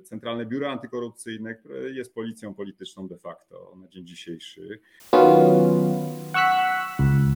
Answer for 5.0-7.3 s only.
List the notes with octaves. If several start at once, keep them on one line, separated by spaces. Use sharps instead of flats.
D#3 F#3 B3 C#4 F4
F#5 C#6 E6 F#6 B6
C#2